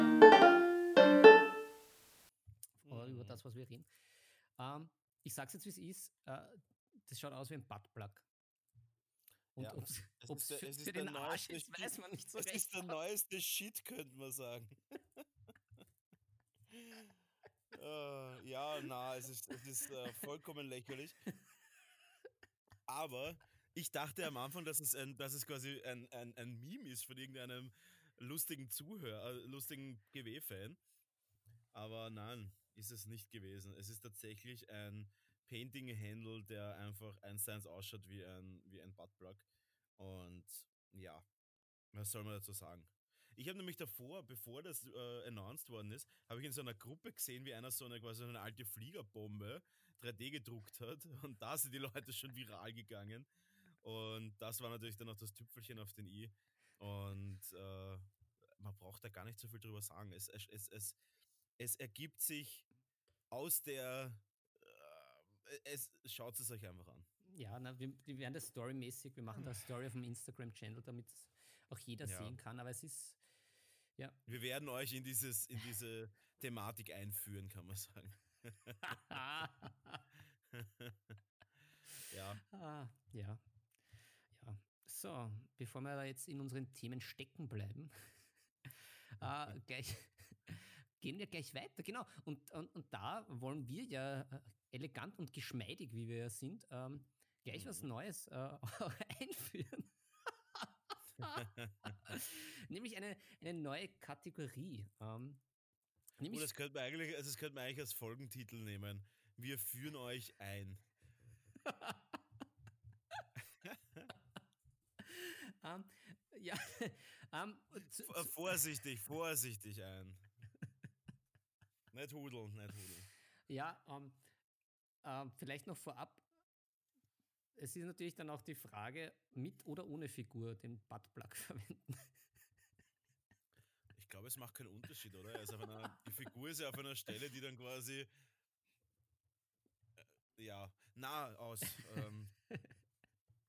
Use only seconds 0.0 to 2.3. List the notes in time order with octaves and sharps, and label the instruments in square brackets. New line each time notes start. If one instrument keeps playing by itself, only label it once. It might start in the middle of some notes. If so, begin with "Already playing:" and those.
Already playing: [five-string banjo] D#3 A#3 D#4
A4
G4
F4
G3 D4 C5
A4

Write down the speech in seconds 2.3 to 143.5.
mhm. über das, was wir reden. Ähm, ich sag's jetzt, wie es ist, äh, das schaut aus wie ein Buttplug. Und ja, ob es für, für den Arsch ist, weiß man nicht so es recht. Es ist der neueste Shit, könnte man sagen. uh, ja, na, es ist, es ist uh, vollkommen lächerlich. Aber ich dachte am Anfang, dass es, ein, dass es quasi ein, ein, ein Meme ist von irgendeinem lustigen Zuhörer, äh, lustigen GW-Fan. Aber nein, ist es nicht gewesen. Es ist tatsächlich ein Painting-Handle, der einfach eins ausschaut wie ein, wie ein Buttplug. Und ja, was soll man dazu sagen? Ich habe nämlich davor, bevor das äh, announced worden ist, habe ich in so einer Gruppe gesehen, wie einer so eine quasi eine alte Fliegerbombe 3D gedruckt hat. Und da sind die Leute schon viral gegangen. Und das war natürlich dann auch das Tüpfelchen auf den i. Und äh, man braucht da gar nicht so viel drüber sagen. Es, es, es, es, ergibt sich aus der. Äh, es schaut es euch einfach an. Ja, na, wir, wir werden das storymäßig, wir machen da Story auf dem Instagram-Channel, damit auch jeder ja. sehen kann. Aber es ist ja. Wir werden euch in, dieses, in diese Thematik einführen, kann man sagen. ja. Ah, ja. Ja. So, bevor wir da jetzt in unseren Themen stecken bleiben, äh, gleich, gehen wir gleich weiter. Genau. Und, und, und da wollen wir ja äh, elegant und geschmeidig, wie wir ja sind, ähm, gleich mhm. was Neues äh, einführen. nämlich eine, eine neue Kategorie. Ähm, nämlich oh, das könnte man eigentlich, also das könnte man eigentlich als Folgentitel nehmen. Wir führen euch ein. um, ähm, ja, um, ähm, zu, zu, vorsichtig, vorsichtig ein. nicht hudeln, nicht hudeln. Ja, um, ähm, vielleicht noch vorab es ist natürlich dann auch die Frage, mit oder ohne Figur den Buttplug verwenden. Ich glaube, es macht keinen Unterschied, oder? Also einer, die Figur ist ja auf einer Stelle, die dann quasi äh, ja, nah aus. Ähm,